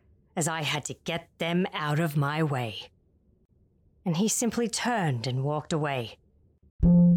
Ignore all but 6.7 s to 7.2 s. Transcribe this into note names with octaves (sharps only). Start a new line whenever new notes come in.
F3